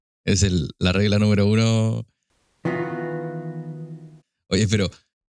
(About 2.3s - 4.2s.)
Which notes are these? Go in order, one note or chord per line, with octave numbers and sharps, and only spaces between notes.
D#3 E3 B3 F4 F#4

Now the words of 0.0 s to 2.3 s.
Es la regla número uno.